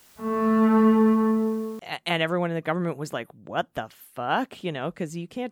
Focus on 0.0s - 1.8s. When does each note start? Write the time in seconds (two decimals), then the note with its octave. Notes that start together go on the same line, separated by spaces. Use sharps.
0.20 A3